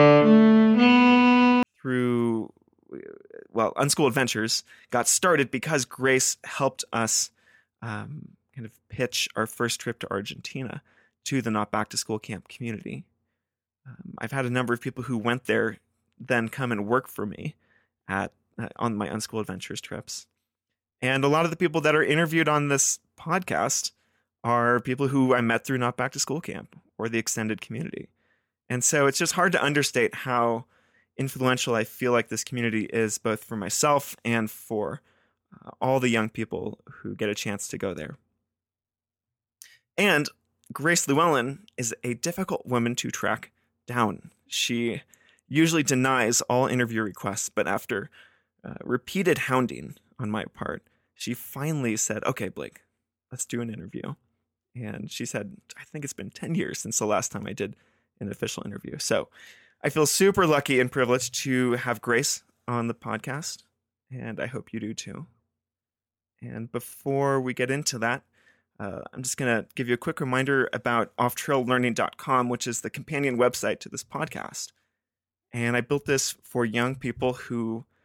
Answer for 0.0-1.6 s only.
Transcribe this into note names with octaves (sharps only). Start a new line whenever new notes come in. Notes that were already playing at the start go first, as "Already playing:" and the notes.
Already playing: D3
A3
B3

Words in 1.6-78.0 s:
through, well, Unschool Adventures got started because Grace helped us um, kind of pitch our first trip to Argentina to the Not Back to School Camp community. Um, I've had a number of people who went there then come and work for me at uh, on my Unschool Adventures trips. And a lot of the people that are interviewed on this podcast are people who I met through Not Back to School Camp or the extended community. And so it's just hard to understate how influential I feel like this community is both for myself and for uh, all the young people who get a chance to go there. And Grace Llewellyn is a difficult woman to track down. She usually denies all interview requests, but after uh, repeated hounding on my part, she finally said, Okay, Blake, let's do an interview. And she said, I think it's been 10 years since the last time I did an official interview. So I feel super lucky and privileged to have Grace on the podcast, and I hope you do too. And before we get into that, uh, I'm just going to give you a quick reminder about offtraillearning.com, which is the companion website to this podcast. And I built this for young people who